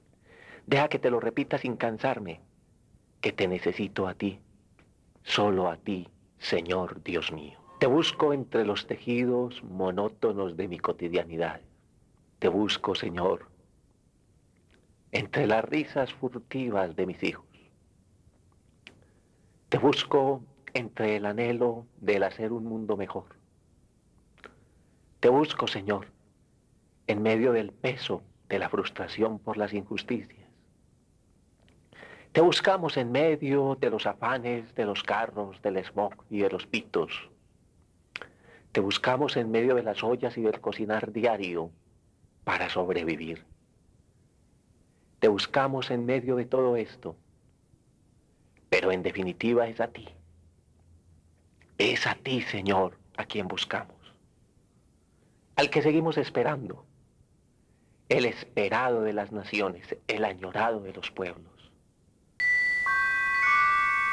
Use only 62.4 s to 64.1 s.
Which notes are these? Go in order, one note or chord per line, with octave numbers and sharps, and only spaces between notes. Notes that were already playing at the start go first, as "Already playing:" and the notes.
Already playing: B6
C#6 G6
B6
D6 F#6 C#7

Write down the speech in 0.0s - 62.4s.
Deja que te lo repita sin cansarme, que te necesito a ti, solo a ti, Señor Dios mío. Te busco entre los tejidos monótonos de mi cotidianidad. Te busco, Señor, entre las risas furtivas de mis hijos. Te busco entre el anhelo del hacer un mundo mejor. Te busco, Señor, en medio del peso de la frustración por las injusticias. Te buscamos en medio de los afanes de los carros, del smog y de los pitos. Te buscamos en medio de las ollas y del cocinar diario para sobrevivir. Te buscamos en medio de todo esto, pero en definitiva es a ti es a ti, Señor, a quien buscamos, al que seguimos esperando, el esperado de las naciones, el añorado de los pueblos.